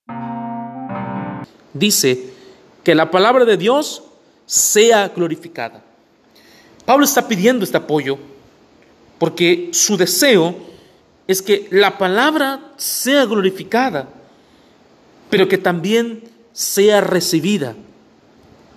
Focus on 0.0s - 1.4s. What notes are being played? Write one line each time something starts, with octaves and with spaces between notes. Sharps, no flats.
C3 A#3
C4
A#2 G3
C3
G3
D3
F3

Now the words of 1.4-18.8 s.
dice que la palabra de Dios sea glorificada. Pablo está pidiendo este apoyo porque su deseo es que la palabra sea glorificada, pero que también sea recibida.